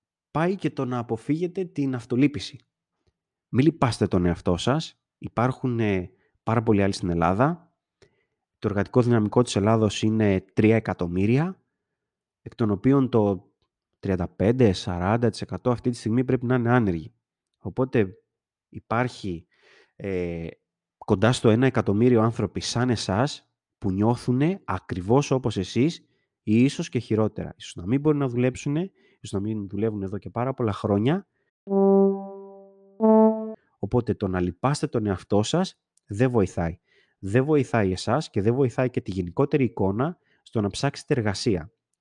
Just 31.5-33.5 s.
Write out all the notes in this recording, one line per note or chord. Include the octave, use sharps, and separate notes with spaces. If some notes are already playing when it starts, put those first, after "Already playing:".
G3
A3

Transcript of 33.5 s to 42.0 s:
οπότε το να λυπάστε τον εαυτό σας δεν βοηθάει. Δεν βοηθάει εσάς και δεν βοηθάει και τη γενικότερη εικόνα στο να ψάξετε εργασία